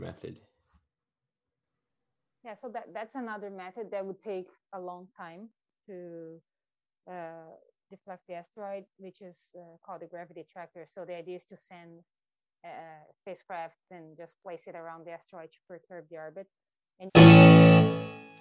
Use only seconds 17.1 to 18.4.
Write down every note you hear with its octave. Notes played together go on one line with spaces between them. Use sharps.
A1 A2 E3 A3 C#4 G#5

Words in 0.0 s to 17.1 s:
method. Yeah, so that that's another method that would take a long time to uh, deflect the asteroid, which is uh, called the gravity tractor. So the idea is to send a uh, spacecraft and just place it around the asteroid to perturb the orbit, and